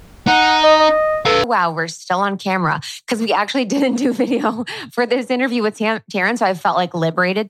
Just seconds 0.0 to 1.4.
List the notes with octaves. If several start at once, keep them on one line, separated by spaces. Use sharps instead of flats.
D#4 F#5
D#5
D#5
A4 B4 F5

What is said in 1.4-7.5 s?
wow, we're still on camera. Because we actually didn't do video for this interview with Tam- Taryn. So I felt like liberated